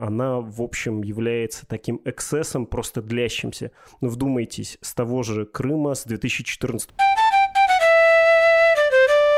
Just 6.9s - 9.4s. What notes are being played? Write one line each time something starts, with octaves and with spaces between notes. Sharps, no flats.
G5
A5
G5
G5
F#5
E5
D5
C5
D5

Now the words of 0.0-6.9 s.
Она, в общем, является таким эксцессом, просто длящимся. Но вдумайтесь, с того же Крыма, с 2014